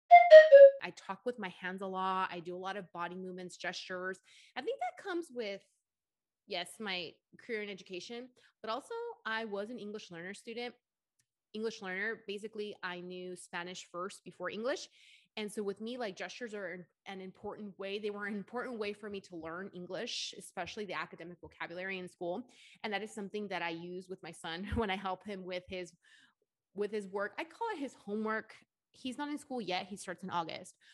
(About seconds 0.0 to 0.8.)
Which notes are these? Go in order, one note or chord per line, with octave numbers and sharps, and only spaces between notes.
F5
D#5
C#5